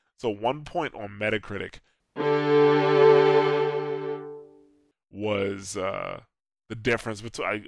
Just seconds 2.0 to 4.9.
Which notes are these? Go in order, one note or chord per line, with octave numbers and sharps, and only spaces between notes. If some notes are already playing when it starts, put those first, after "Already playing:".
D3 G4 A4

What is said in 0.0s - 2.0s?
So one point on Metacritic